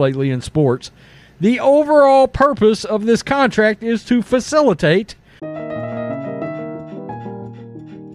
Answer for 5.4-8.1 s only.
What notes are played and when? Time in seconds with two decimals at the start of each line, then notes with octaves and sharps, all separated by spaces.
5.42 D#3 D#5
5.56 A#3 E5
5.70 D#5
5.76 A#2
5.83 E5
5.92 A#3 D#5
6.09 C#3 E5
6.24 G3 A#3 D#5
6.42 D#3 E5
6.59 A#3
6.75 D#3
6.92 G3 B3
7.09 A#2 G#5
7.25 G3 A#3
7.42 A#2
7.58 A#3
7.75 D#3
7.92 G3 A#3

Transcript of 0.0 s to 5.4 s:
lately in sports. The overall purpose of this contract is to facilitate